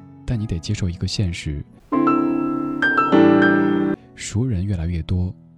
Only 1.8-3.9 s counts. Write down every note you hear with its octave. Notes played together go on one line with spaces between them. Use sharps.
D3 C4 E4 C6
E6
G6
E6
A2 E3 G3 D4
G6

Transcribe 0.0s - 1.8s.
但你得接受一个现实，